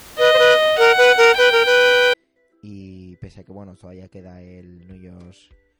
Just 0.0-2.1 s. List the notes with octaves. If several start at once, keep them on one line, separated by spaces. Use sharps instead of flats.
B4 D#5
C5
B4
A#4 F#5
B4
A#4
B4 G5
A#4
B4